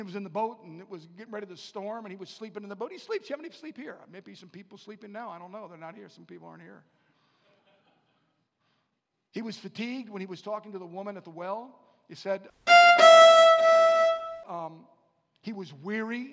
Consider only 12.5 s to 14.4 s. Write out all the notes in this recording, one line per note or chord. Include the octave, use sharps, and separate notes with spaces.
F5
E5
E5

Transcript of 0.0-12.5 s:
was in the boat and it was getting ready to storm and he was sleeping in the boat. He sleeps. You have any sleep here? Maybe some people sleeping now. I don't know. They're not here. Some people aren't here. He was fatigued when he was talking to the woman at the well. He said